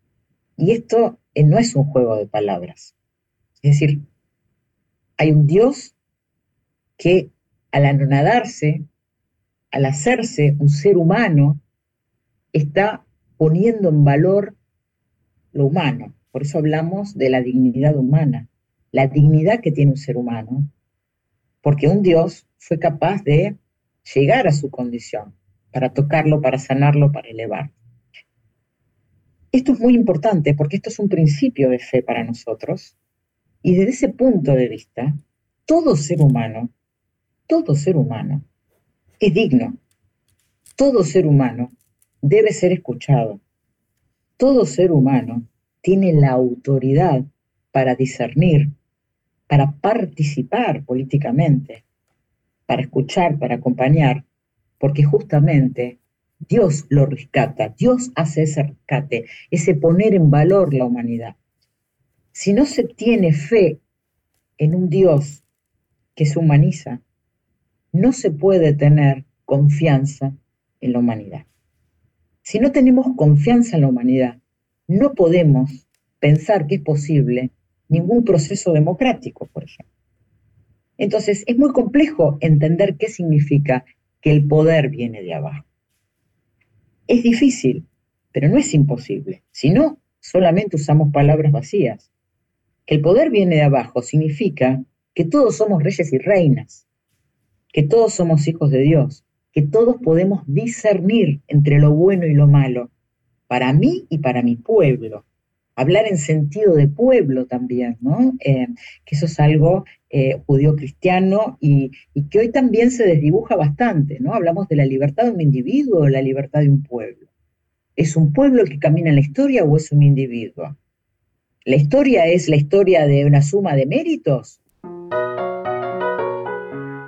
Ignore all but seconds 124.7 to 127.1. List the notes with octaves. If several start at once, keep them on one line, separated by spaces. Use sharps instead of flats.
F3
B2 B4 D#5
F#3 C#5 F5
B2 D#5 F#5
C#5 F5
F#3
B4 D#5
B2 A#4 C#5
F#3 G#4 B4
C#3